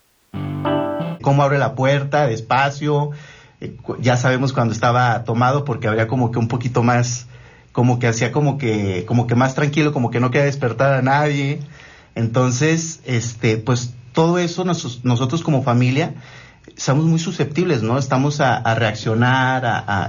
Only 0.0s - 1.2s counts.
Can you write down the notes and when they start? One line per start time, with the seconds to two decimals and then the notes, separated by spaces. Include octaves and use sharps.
0.34 G2 D3
0.65 D4 E4 G4
1.00 E3 C5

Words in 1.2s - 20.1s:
cómo abre la puerta, despacio, eh, ya sabemos cuando estaba tomado porque habría como que un poquito más como que hacía como que, como que más tranquilo, como que no quería despertar a nadie. Entonces, este, pues todo eso nosotros como familia estamos muy susceptibles, ¿no? Estamos a, reaccionar, a,